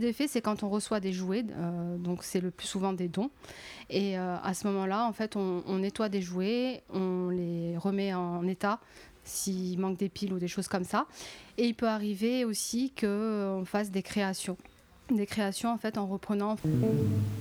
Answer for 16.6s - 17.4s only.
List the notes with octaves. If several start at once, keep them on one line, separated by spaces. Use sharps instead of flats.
D#3
B2
A3
D3
G#2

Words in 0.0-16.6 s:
des faits, c'est quand on reçoit des jouets, euh, donc c'est le plus souvent des dons. Et euh, à ce moment-là, en fait, on, nettoie des jouets, on les remet en état s'il manque des piles ou des choses comme ça. Et il peut arriver aussi qu'on euh, fasse des créations. Des créations en fait en reprenant,